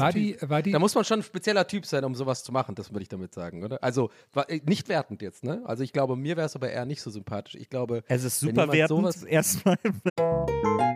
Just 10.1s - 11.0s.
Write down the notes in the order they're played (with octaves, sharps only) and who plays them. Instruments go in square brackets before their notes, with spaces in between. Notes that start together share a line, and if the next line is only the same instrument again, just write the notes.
[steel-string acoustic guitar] E3
[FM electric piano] C#2
[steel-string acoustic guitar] A#4
[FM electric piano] G#2 A4 C6
[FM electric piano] B2 [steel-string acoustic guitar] F5 G#5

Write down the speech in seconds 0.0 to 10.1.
als War die, war die, Da muss man schon ein spezieller Typ sein, um sowas zu machen, das würde ich damit sagen, oder? Also, war- äh, nicht wertend jetzt, ne? Also, ich glaube, mir wäre es aber eher nicht so sympathisch. Ich glaube, es ist super wertend. sowas- Erstmal.